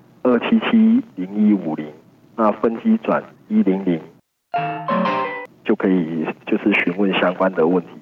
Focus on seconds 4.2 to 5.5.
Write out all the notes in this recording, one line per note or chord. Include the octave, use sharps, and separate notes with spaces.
D#3 A4 F5
F#3 G3 A3 B3 C#5 C6
D4 G4 C5 G5 A#5 C6
B4